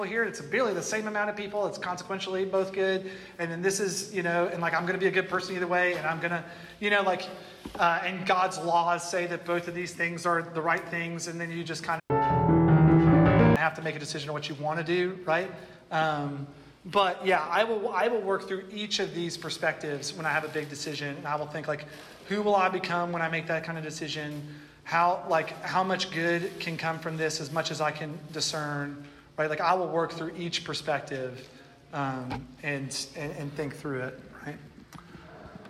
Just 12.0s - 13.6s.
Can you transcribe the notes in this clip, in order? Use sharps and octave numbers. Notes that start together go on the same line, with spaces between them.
C#3 A4
E1
E3
D#2
E3
A1
D4
A1
A#3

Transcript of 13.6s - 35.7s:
of have to make a decision on what you want to do, right? Um, but yeah, I will, I will work through each of these perspectives when I have a big decision. And I will think, like, who will I become when I make that kind of decision? How like how much good can come from this as much as i can discern right? Like i will work through each perspective um, and, and and think through it right?